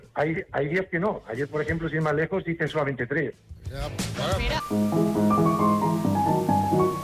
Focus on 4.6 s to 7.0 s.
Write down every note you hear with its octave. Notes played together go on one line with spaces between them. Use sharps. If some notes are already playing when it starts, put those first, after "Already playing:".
Already playing: D6
G#2
E3 G#3
G#2
D6
E3 G#3
C#6
G#2 C6
E3 G#3 A#5
G2
G#5
D#3 F#3 A5
G2 G#5
G#5
D#3 F#3
C#6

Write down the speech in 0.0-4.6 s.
hay, hay días que no. Ayer, por ejemplo, ir más lejos, hice solamente tres. Ya, bueno, Mira.